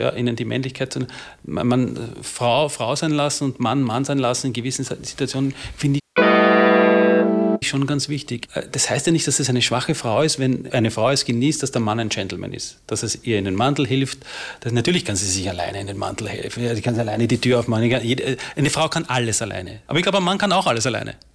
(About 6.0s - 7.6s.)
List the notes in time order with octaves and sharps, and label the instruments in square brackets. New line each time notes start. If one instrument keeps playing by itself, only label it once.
[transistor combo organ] G3 A3 E4 [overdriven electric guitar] B4 D#5